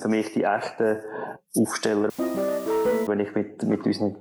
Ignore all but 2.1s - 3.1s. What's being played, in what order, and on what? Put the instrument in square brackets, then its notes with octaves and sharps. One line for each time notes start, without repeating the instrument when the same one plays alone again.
[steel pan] C4 E4 D#5 [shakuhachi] F4
[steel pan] G3 G4 [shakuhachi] D5
[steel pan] D#5
[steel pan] E4 A#5 [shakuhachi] A4
[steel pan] A3 A#3 [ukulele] B4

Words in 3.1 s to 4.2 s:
wenn ich mit, mit unseren